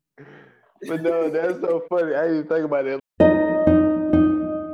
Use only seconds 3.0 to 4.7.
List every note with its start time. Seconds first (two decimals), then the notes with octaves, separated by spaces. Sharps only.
3.20 D#4 D#5
3.67 D#4
4.13 D#4